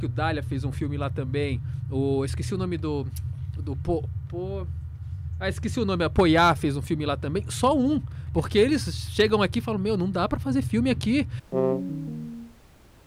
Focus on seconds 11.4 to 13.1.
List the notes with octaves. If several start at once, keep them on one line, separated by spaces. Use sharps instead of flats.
C3 F#3
C#4
D#3
A#3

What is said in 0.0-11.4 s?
que o Dália fez um filme lá também. O, esqueci o nome do. do po, po- ah, esqueci o nome, a Poiá fez um filme lá também, só um. Porque eles chegam aqui e falam: Meu, não dá pra fazer filme aqui.